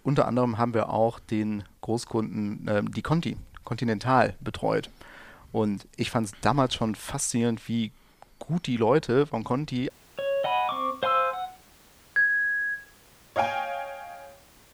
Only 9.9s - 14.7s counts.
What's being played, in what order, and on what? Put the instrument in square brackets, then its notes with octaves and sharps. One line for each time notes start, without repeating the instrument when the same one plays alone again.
[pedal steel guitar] C#5
D#5 F#5 G#5 B5
C4 C#6 D6
C5 F5 G#5 C6 E6
F#5
[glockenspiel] G#6
[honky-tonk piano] C#5 D#5 F5 G5 G#5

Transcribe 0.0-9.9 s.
unter anderem haben wir auch den Großkunden, äh, die Conti, Continental betreut. Und ich fand es damals schon faszinierend, wie gut die Leute von Conti